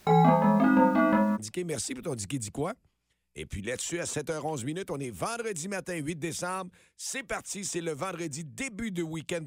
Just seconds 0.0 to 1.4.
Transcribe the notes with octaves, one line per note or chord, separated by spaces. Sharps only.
E3 G#5
G3 B3
G#3
C4 D#4
G3
B3 D#4
G#3